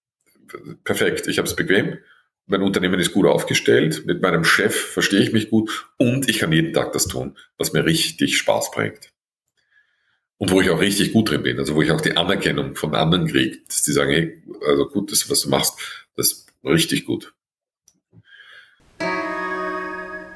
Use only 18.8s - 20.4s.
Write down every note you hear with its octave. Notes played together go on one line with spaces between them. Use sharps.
F#3 D#4 E4 F#4 G#6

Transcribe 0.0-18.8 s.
perfekt, ich habe es bequem, mein Unternehmen ist gut aufgestellt, mit meinem Chef verstehe ich mich gut und ich kann jeden Tag das tun, was mir richtig Spaß bringt. Und wo ich auch richtig gut drin bin, also wo ich auch die Anerkennung von anderen kriege, dass die sagen, hey, also gut, das, was du machst, das ist richtig gut.